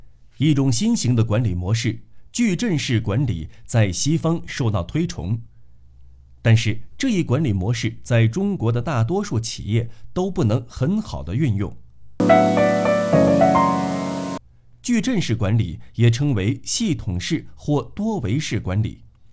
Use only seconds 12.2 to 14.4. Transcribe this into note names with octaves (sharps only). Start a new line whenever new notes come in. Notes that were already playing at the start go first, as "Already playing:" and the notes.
Already playing: A2 F#3 B3 D4
E5 F#5
D5
D5
F#2 C#3 E3 A3 C#5 D#5
D5
E5 F#5
A#5 C6